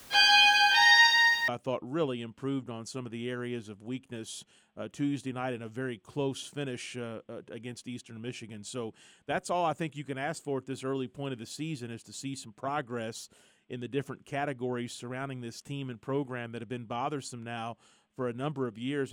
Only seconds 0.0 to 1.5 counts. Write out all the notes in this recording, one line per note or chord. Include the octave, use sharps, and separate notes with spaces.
G#5 G6
A#5